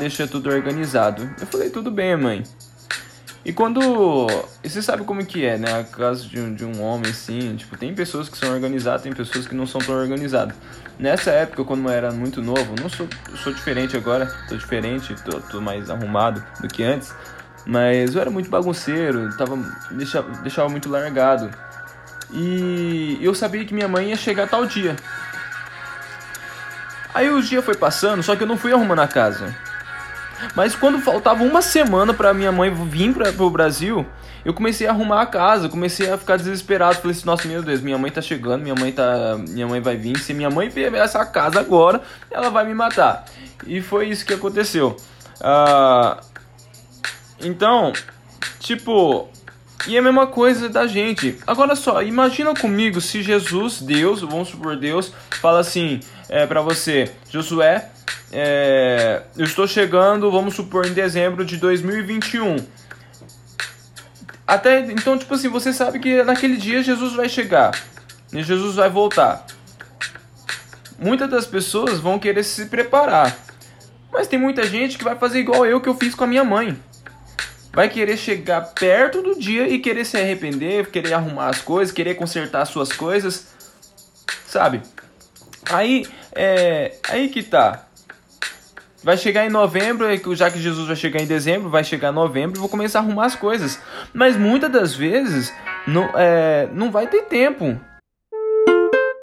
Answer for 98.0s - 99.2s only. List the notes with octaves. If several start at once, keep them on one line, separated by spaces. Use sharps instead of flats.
A4
F4
C5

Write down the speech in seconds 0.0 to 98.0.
Deixa tudo organizado. Eu falei tudo bem, mãe. E quando. E você sabe como que é, né? A casa de um, de um homem, assim, tipo, tem pessoas que são organizadas, tem pessoas que não são tão organizadas. Nessa época, quando eu era muito novo, não sou, sou diferente agora, tô diferente, tô, tô mais arrumado do que antes. Mas eu era muito bagunceiro, tava, deixava, deixava muito largado. E eu sabia que minha mãe ia chegar tal dia. Aí o dia foi passando, só que eu não fui arrumando a casa. Mas quando faltava uma semana para minha mãe vir para o Brasil, eu comecei a arrumar a casa, comecei a ficar desesperado. Falei assim, nossa, meu Deus, minha mãe tá chegando, minha mãe tá. Minha mãe vai vir. Se minha mãe ver essa casa agora, ela vai me matar. E foi isso que aconteceu. Uh, então, tipo. E é a mesma coisa da gente. Agora só, imagina comigo se Jesus, Deus, vamos supor Deus, fala assim é, para você, Josué, é, eu estou chegando, vamos supor, em dezembro de 2021. Até então, tipo assim, você sabe que naquele dia Jesus vai chegar. E Jesus vai voltar. Muitas das pessoas vão querer se preparar. Mas tem muita gente que vai fazer igual eu que eu fiz com a minha mãe. Vai querer chegar perto do dia e querer se arrepender, querer arrumar as coisas, querer consertar as suas coisas. Sabe? Aí, é, aí que tá. Vai chegar em novembro, é já que Jesus vai chegar em dezembro, vai chegar em novembro, vou começar a arrumar as coisas. Mas muitas das vezes não, é, não vai ter tempo.